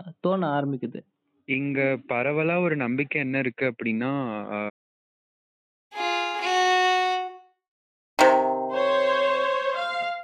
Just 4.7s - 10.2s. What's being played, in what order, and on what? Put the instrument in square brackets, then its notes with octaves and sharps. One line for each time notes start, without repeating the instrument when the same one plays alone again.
[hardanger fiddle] F4 G#4
F#4
[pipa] C3 D#3
[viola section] C5 C#5
F5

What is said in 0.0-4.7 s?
தோண ஆரம்பிக்குது. இங்க பரவலா ஒரு நம்பிக்கை என்ன இருக்கு அப்படின்னா,